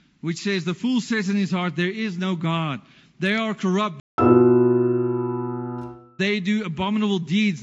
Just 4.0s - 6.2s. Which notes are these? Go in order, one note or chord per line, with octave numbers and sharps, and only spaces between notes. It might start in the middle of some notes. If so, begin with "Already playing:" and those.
B2 B3 F4 E6